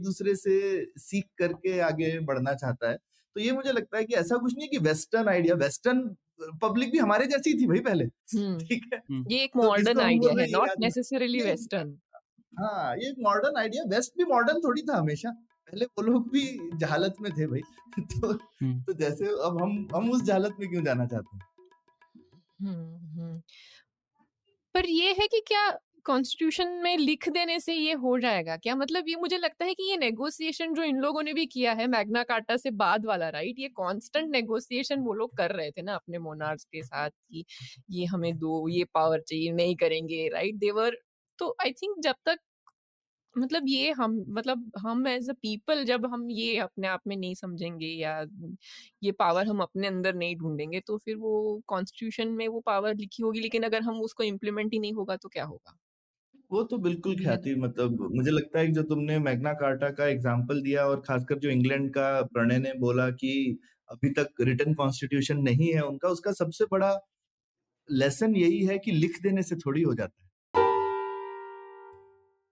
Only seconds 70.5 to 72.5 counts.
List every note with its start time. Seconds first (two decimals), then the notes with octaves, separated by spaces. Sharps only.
70.55 G4 A#4 A5 B5